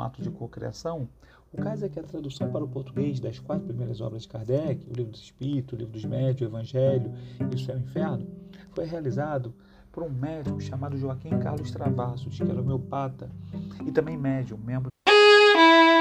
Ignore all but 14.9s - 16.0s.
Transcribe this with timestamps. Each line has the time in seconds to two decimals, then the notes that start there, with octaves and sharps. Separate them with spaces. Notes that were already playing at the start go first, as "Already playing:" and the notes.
15.07 G#4
15.57 E4